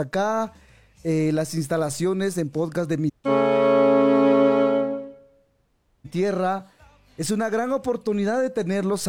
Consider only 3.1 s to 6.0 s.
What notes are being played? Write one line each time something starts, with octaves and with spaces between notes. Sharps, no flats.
C#3 A3 C#4